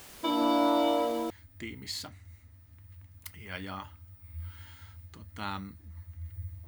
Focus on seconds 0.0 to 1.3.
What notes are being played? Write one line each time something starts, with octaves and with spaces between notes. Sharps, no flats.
A#3 D4 E4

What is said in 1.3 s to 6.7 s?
tiimissä. Ja, ja tota,